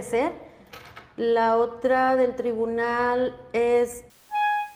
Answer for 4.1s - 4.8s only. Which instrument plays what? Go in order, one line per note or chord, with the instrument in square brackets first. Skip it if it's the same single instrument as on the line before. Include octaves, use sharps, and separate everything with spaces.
[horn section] G#5